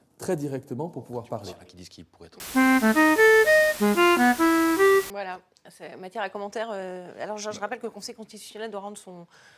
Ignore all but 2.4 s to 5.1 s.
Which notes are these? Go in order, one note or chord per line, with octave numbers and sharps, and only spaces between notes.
C4
A3
D#4
A4
D#5
G#3
F4
B3
E4
G4